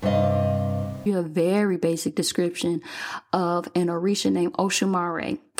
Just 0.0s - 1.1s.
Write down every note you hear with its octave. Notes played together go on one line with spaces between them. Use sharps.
G2 C3 D5 D#5 F5